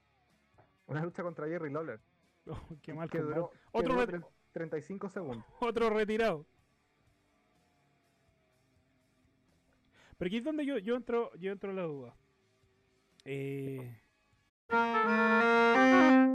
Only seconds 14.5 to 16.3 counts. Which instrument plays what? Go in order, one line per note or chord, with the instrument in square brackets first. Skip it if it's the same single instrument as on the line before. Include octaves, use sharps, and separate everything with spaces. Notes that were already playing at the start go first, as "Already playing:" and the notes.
[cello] A#3 [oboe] A#4
[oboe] A4
[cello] A3 [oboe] A#4
[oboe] A#4
A#4
[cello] A#3
[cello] C4 [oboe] G4
[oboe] F#4
D#4
C4